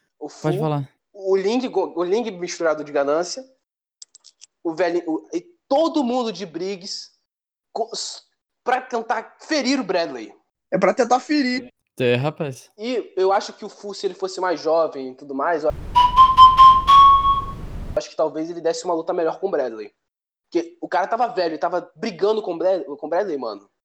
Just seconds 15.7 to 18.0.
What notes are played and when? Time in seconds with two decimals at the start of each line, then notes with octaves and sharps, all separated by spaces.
15.95 B5
16.17 C6
16.37 C6
16.58 C6
16.88 C#6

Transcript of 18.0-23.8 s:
acho que talvez ele desse uma luta melhor com o Bradley. Porque o cara tava velho, ele tava brigando com o Bradley, com o Bradley mano.